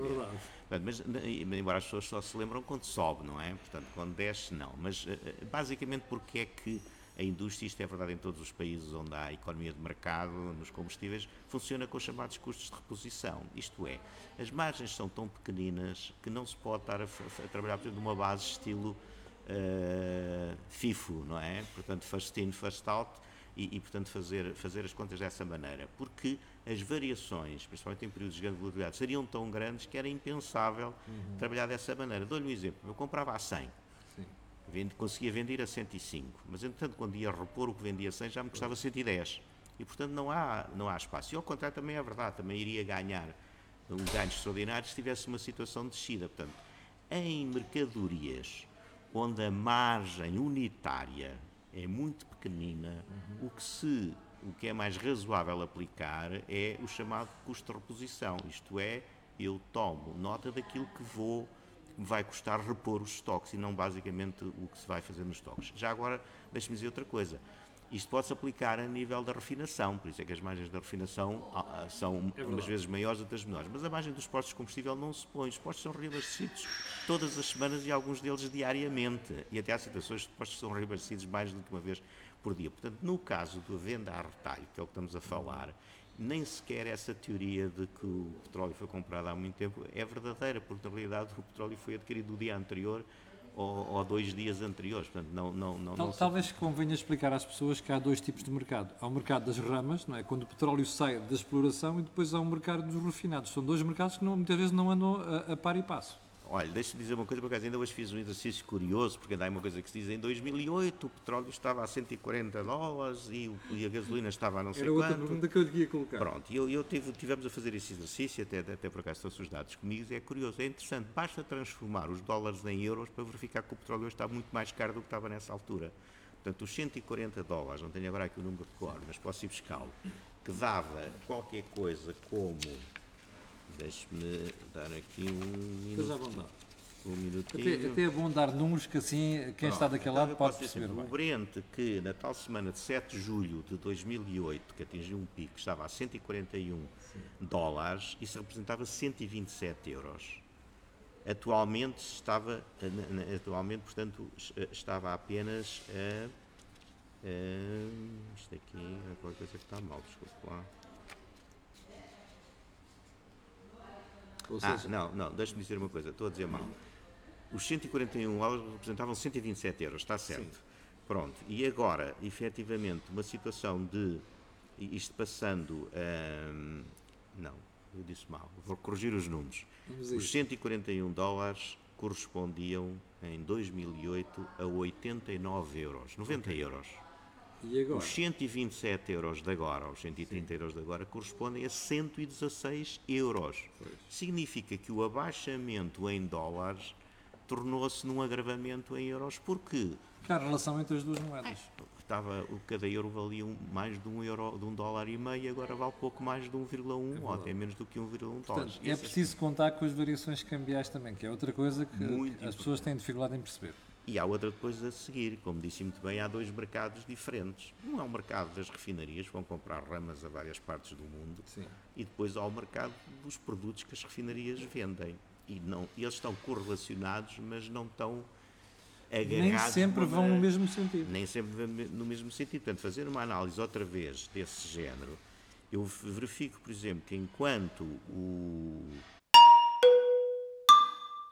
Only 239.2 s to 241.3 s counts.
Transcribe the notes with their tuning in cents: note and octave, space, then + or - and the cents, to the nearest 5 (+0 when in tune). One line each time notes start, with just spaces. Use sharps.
A#5 +30
B4 +0
D6 +10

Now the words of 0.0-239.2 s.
É verdade. Portanto, mas, embora as pessoas só se lembram quando sobe, não é? Portanto, quando desce, não. Mas, eh, eh, basicamente, porque é que a indústria, isto é verdade em todos os países onde há economia de mercado, nos combustíveis, funciona com os chamados custos de reposição. Isto é, as margens são tão pequeninas que não se pode estar a, a trabalhar por numa base estilo uh, FIFO, não é? Portanto, first in, first out, e, e, portanto, fazer, fazer as contas dessa maneira. Porque as variações, principalmente em períodos de grande volatilidade, seriam tão grandes que era impensável uhum. trabalhar dessa maneira. Dou-lhe um exemplo. Eu comprava a 100 Vende, conseguia vender a 105, mas entretanto quando ia repor o que vendia a 100 já me custava 110 e portanto não há, não há espaço. E ao contrário também é verdade, também iria ganhar um ganho extraordinário se tivesse uma situação de descida. Portanto, em mercadorias onde a margem unitária é muito pequenina, uhum. o que se o que é mais razoável aplicar é o chamado custo de reposição, isto é, eu tomo nota daquilo que vou vai custar repor os estoques e não basicamente o que se vai fazer nos estoques. Já agora, deixe-me dizer outra coisa. Isto pode-se aplicar a nível da refinação, por isso é que as margens da refinação ah, ah, são é umas vezes maiores, outras menores. Mas a margem dos postos de combustível não se põe. Os postos são reabastecidos todas as semanas e alguns deles diariamente. E até há situações de postos são reabastecidos mais do que uma vez por dia. Portanto, no caso da venda a retalho, que é o que estamos a falar, nem sequer essa teoria de que o petróleo foi comprado há muito tempo é verdadeira, porque na realidade o petróleo foi adquirido no dia anterior ou, ou dois dias anteriores. Portanto, não, não, não, Tal, não talvez convenha explicar às pessoas que há dois tipos de mercado. Há o mercado das ramas, não é? quando o petróleo sai da exploração, e depois há o mercado dos refinados. São dois mercados que não, muitas vezes não andam a, a par e passo. Olha, deixa-me dizer uma coisa, por acaso ainda hoje fiz um exercício curioso, porque ainda há uma coisa que se diz, em 2008 o petróleo estava a 140 dólares e, e a gasolina estava a não sei Era quanto. Era outra pergunta que eu lhe ia colocar. Pronto, e eu, eu tive, tivemos a fazer esse exercício, até, até por acaso estão os dados comigo, e é curioso, é interessante, basta transformar os dólares em euros para verificar que o petróleo está muito mais caro do que estava nessa altura. Portanto, os 140 dólares, não tenho agora aqui o número de cor, mas posso ir buscá-lo, que dava qualquer coisa como Deixe-me dar aqui um minuto. Um minutinho. Até, até, é bom dar números que assim quem Pronto, está daquele lado então pode perceber. Assim, o Brent, que na tal semana de 7 de julho de 2008, que atingiu um pico, estava a 141 Sim. dólares, isso representava 127 euros. Atualmente estava, atualmente, portanto, estava apenas a, a isto aqui, é qualquer coisa que está mal, desculpe lá. Ah, não, não, deixa-me dizer uma coisa, estou a dizer mal. Os 141 dólares representavam 127 euros, está certo. Sim. Pronto, e agora, efetivamente, uma situação de isto passando. Hum, não, eu disse mal, vou corrigir os números. Os 141 dólares correspondiam em 2008 a 89 euros, 90 okay. euros. Os 127 euros de agora, os 130 Sim. euros de agora, correspondem a 116 euros. Pois. Significa que o abaixamento em dólares tornou-se num agravamento em euros. Porquê? Porque há relação entre as duas moedas. Estava, cada euro valia mais de um, euro, de um dólar e meio, agora vale pouco mais de 1,1 é ou até menos do que 1,1 dólares. É preciso contar com as variações cambiais também, que é outra coisa que Muito as importante. pessoas têm dificuldade em perceber. E há outra depois a seguir, como disse muito bem, há dois mercados diferentes. Um é o mercado das refinarias, vão comprar ramas a várias partes do mundo, Sim. e depois há o mercado dos produtos que as refinarias vendem. E não, eles estão correlacionados, mas não estão agarrados. Nem sempre vão no mesmo sentido. nem sempre no mesmo sentido. Portanto, fazer uma análise outra vez desse género, eu verifico, por exemplo, que enquanto, o,